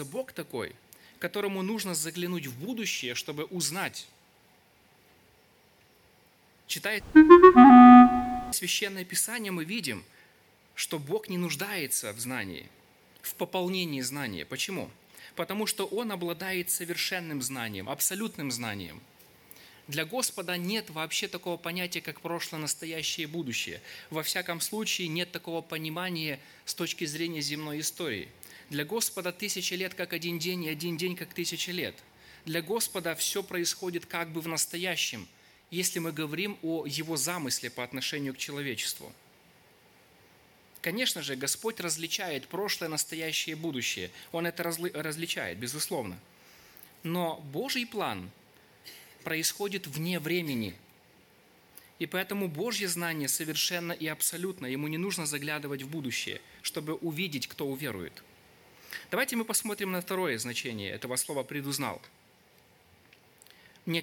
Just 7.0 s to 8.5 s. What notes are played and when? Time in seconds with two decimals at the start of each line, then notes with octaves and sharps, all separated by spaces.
7.16 D#4
7.30 F4
7.43 F#4
7.56 B3
7.64 C#4
7.70 B3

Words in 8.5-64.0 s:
Священное Писание, мы видим, что Бог не нуждается в знании, в пополнении знания. Почему? Потому что Он обладает совершенным знанием, абсолютным знанием. Для Господа нет вообще такого понятия, как прошлое, настоящее и будущее. Во всяком случае, нет такого понимания с точки зрения земной истории. Для Господа тысяча лет как один день, и один день как тысяча лет. Для Господа все происходит как бы в настоящем, если мы говорим о Его замысле по отношению к человечеству– Конечно же, Господь различает прошлое, настоящее и будущее. Он это различает, безусловно. Но Божий план происходит вне времени. И поэтому Божье знание совершенно и абсолютно. Ему не нужно заглядывать в будущее, чтобы увидеть, кто уверует. Давайте мы посмотрим на второе значение этого слова «предузнал». Мне